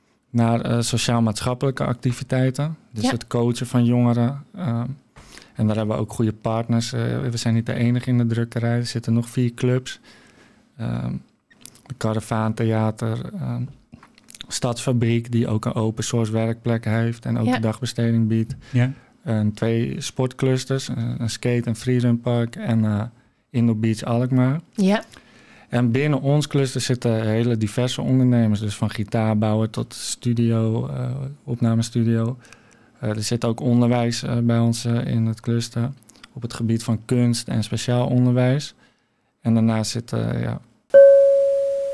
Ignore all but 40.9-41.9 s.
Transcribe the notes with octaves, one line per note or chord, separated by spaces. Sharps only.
C#5